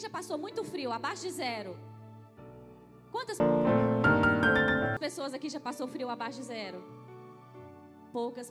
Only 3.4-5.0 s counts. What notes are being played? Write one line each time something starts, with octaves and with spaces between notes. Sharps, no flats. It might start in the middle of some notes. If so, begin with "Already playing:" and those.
Already playing: D3 F3 A#3 D4
A#2 A3 C4
G2 D#3 A#3 F6
F6
D3 A3 C4 G6
A6
A6
A2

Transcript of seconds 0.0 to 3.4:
já passou muito frio, abaixo de zero? Quantas